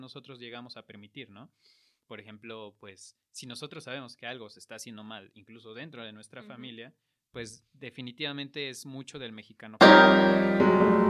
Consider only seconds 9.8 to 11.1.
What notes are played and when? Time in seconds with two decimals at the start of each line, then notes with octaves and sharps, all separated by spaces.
9.81 F3 G3 C4 D#4 G4 A#4 C#5
10.60 F#3 G#3
10.80 G3 A3